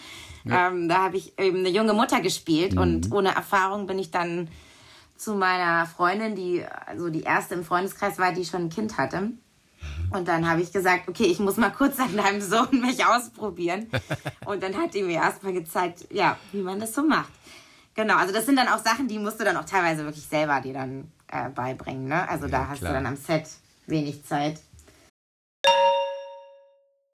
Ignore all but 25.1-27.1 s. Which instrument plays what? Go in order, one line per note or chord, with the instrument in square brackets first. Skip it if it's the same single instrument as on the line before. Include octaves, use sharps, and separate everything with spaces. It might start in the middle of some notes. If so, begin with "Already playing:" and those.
[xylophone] C#5 A#5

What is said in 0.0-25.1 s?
Ja. Ähm, da habe ich eben eine junge Mutter gespielt mhm. und ohne Erfahrung bin ich dann zu meiner Freundin, die also die erste im Freundeskreis war, die schon ein Kind hatte. Und dann habe ich gesagt, okay, ich muss mal kurz an deinem Sohn mich ausprobieren. Und dann hat die mir erstmal gezeigt, ja, wie man das so macht. Genau, also das sind dann auch Sachen, die musst du dann auch teilweise wirklich selber dir dann äh, beibringen. Ne? Also ja, da hast klar. du dann am Set wenig Zeit.